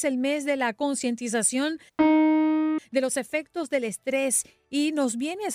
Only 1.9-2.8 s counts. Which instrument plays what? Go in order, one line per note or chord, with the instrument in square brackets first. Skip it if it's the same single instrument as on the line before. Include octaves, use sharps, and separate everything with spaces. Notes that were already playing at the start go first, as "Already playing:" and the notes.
[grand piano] D#4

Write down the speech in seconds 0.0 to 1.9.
el mes de la concientización